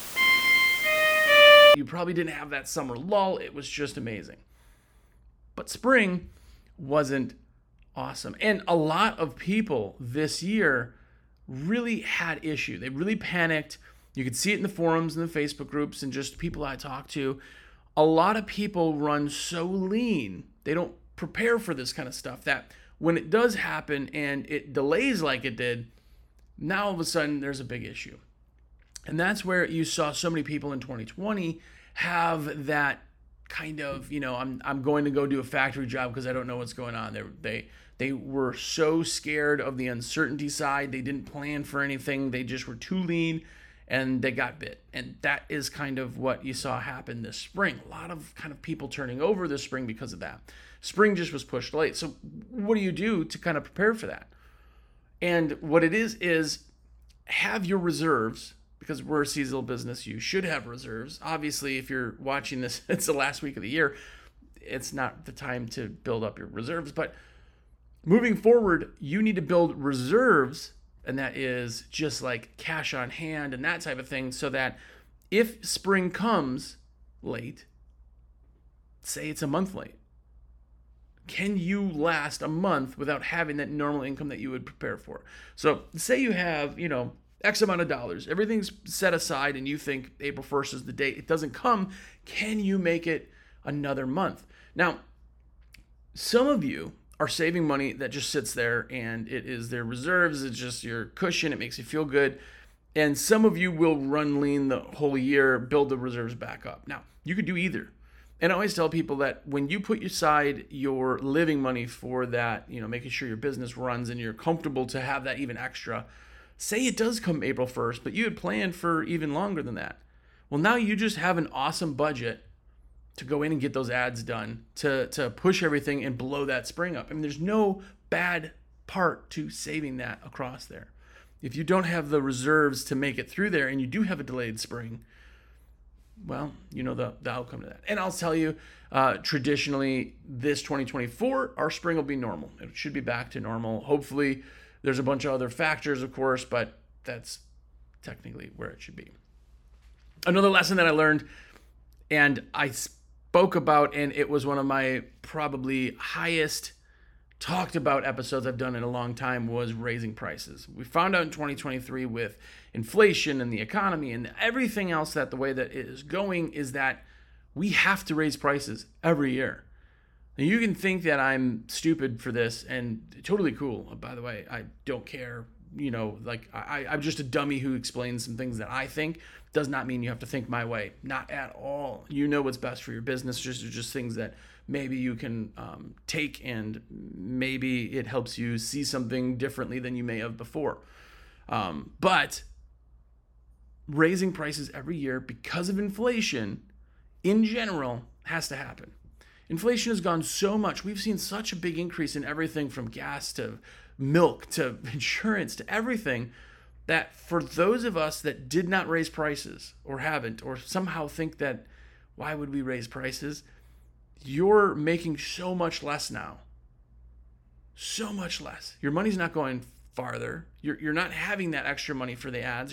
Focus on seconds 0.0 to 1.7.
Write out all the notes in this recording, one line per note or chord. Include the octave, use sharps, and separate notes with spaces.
C6
D#5
D5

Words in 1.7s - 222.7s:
You probably didn't have that summer lull. It was just amazing. But spring wasn't awesome. And a lot of people this year really had issue. They really panicked. You could see it in the forums and the Facebook groups and just people I talked to a lot of people run so lean, they don't prepare for this kind of stuff that when it does happen and it delays like it did, now all of a sudden there's a big issue. And that's where you saw so many people in 2020 have that kind of, you know, I'm I'm going to go do a factory job because I don't know what's going on. They they they were so scared of the uncertainty side. They didn't plan for anything. They just were too lean and they got bit. And that is kind of what you saw happen this spring. A lot of kind of people turning over this spring because of that. Spring just was pushed late. So, what do you do to kind of prepare for that? And what it is, is have your reserves because we're a seasonal business. You should have reserves. Obviously, if you're watching this, it's the last week of the year. It's not the time to build up your reserves. But moving forward, you need to build reserves and that is just like cash on hand and that type of thing, so that if spring comes late, say it's a month late, can you last a month without having that normal income that you would prepare for? So, say you have, you know, X amount of dollars, everything's set aside, and you think April 1st is the date, it doesn't come, can you make it another month? Now, some of you are saving money that just sits there and it is their reserves. It's just your cushion. It makes you feel good. And some of you will run lean the whole year, build the reserves back up. Now, you could do either. And I always tell people that when you put aside your living money for that, you know, making sure your business runs and you're comfortable to have that even extra, say it does come April 1st, but you had planned for even longer than that. Well, now you just have an awesome budget to go in and get those ads done, to, to push everything and blow that spring up. I mean, there's no bad part to saving that across there. If you don't have the reserves to make it through there and you do have a delayed spring, well, you know the, the outcome to that. And I'll tell you, uh, traditionally, this 2024, our spring will be normal. It should be back to normal. Hopefully, there's a bunch of other factors, of course, but that's technically where it should be. Another lesson that I learned, and I spoke about, and it was one of my probably highest talked about episodes I've done in a long time was raising prices. We found out in 2023 with inflation and the economy and everything else that the way that it is going is that we have to raise prices every year. Now you can think that I'm stupid for this and totally cool. By the way, I don't care. You know, like I, I'm just a dummy who explains some things that I think. Does not mean you have to think my way. Not at all. You know what's best for your business. Just just things that maybe you can um, take and maybe it helps you see something differently than you may have before. Um, but raising prices every year because of inflation in general has to happen. Inflation has gone so much. We've seen such a big increase in everything from gas to milk to insurance to everything that for those of us that did not raise prices or haven't or somehow think that why would we raise prices? you're making so much less now. So much less. Your money's not going farther. You're, you're not having that extra money for the ads.